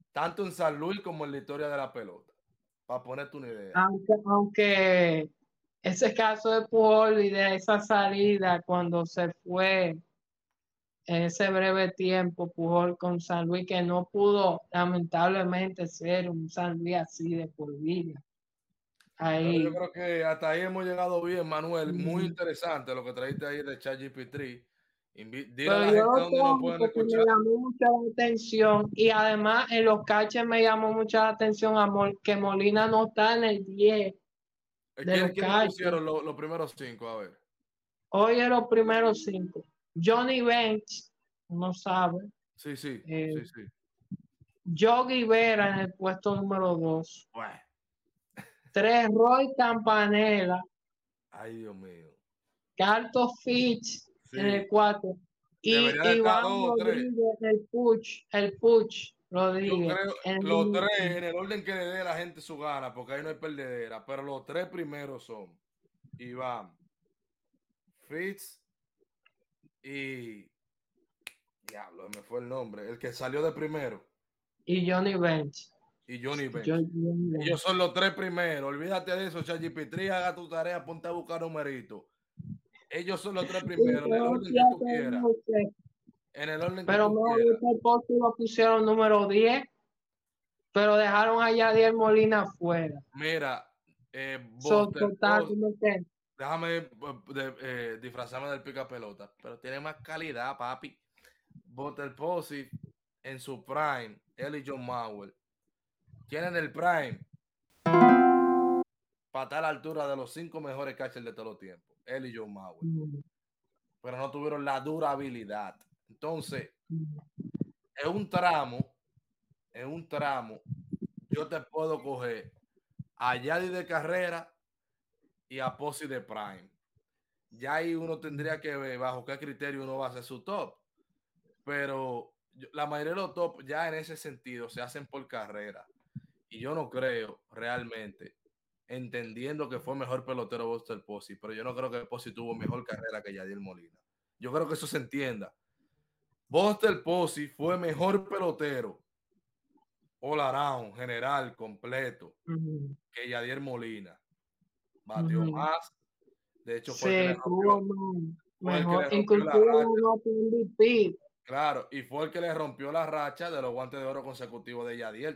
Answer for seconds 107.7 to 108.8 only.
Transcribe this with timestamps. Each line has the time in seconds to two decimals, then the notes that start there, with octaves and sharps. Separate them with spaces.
107.86 E3
107.93 F4
108.01 B3
108.08 C4